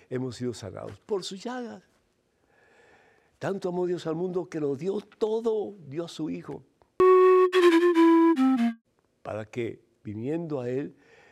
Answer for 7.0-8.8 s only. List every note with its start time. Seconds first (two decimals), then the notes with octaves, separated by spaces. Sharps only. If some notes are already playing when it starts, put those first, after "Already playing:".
Already playing: F#4
7.53 F#4
7.61 F4
7.71 E4
7.80 F4
7.94 E4
8.36 C4
8.57 A#3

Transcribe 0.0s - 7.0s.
hemos sido sanados, por sus llagas. Tanto amó Dios al mundo que lo dio todo, dio a su Hijo,